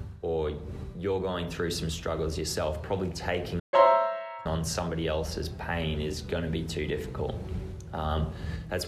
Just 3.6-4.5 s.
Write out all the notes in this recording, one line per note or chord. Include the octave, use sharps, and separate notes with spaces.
C5 C#5 E5 A#5 C6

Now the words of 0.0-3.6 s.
or you're going through some struggles yourself, probably taking